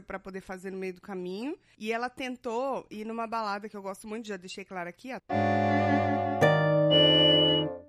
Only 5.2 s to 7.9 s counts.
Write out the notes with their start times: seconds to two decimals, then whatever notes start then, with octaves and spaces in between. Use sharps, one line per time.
5.31 G#2 C#4 D4 F#4 F5
6.41 D#3 D5
6.91 F2 D4 F#7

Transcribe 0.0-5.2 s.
para poder fazer no meio do caminho. E ela tentou ir numa balada que eu gosto muito, já deixei claro aqui, a